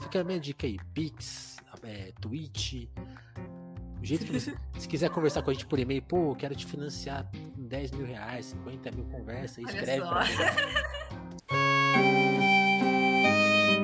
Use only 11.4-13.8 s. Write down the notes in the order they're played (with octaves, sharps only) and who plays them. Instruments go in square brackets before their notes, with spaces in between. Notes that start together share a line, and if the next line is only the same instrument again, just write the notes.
[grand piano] C#3 [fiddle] C#5
[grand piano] G3 C4 G4 [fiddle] G5
[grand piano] G3 [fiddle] G5
[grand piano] C4 G4 [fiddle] G5
[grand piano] G#2 [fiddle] D#5
[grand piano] G3